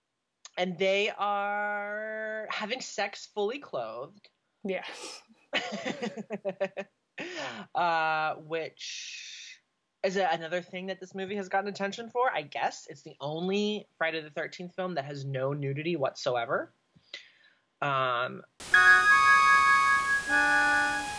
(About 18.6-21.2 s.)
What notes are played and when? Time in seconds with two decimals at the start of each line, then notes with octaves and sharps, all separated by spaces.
18.74 F#4 D#6 G#6
19.12 C#6
20.31 D4 G#5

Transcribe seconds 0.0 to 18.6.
and they are having sex fully clothed. Yes. uh, which is a, another thing that this movie has gotten attention for. I guess it's the only Friday the Thirteenth film that has no nudity whatsoever. Um,